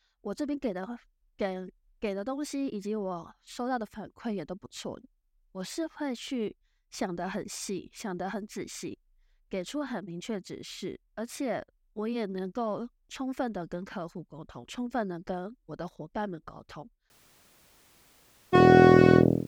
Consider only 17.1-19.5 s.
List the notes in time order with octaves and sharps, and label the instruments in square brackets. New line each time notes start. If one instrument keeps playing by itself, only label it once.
[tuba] E1 [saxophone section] F#4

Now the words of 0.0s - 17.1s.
我这边给的给给的东西，以及我收到的反馈也都不错。我是会去想得很细，想得很仔细，给出很明确指示，而且我也能够充分的跟客户沟通，充分的跟我的伙伴们沟通，